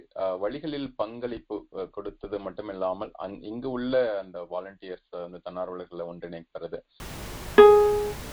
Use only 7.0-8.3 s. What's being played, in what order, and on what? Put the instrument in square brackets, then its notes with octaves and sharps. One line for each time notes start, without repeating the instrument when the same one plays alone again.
[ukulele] G#4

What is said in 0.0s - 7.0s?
வழிகளில் பங்களிப்பு கொடுத்தது மட்டுமில்லாமல் இங்கு உள்ள அந்த வாலண்டியர்ஸ் அந்த தன்னார்வலர்களை ஒன்றிணைக்கிறது